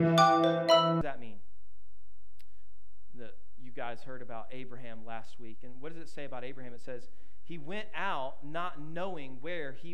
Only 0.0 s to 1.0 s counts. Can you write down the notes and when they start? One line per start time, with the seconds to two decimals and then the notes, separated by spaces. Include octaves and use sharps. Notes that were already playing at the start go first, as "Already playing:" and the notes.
Already playing: E3
0.18 G5 D6 F#6
0.44 C5
0.69 E5 B5 E6